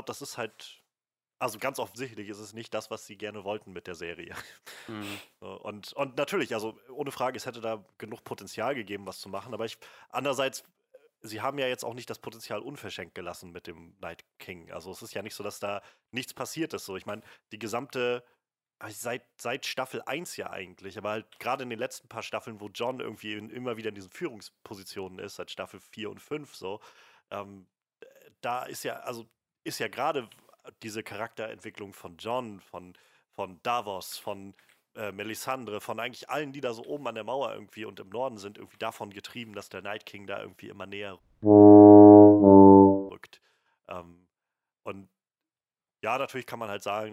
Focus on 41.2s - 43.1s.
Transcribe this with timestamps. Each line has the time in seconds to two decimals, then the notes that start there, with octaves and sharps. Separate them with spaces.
41.45 G#2
42.42 G2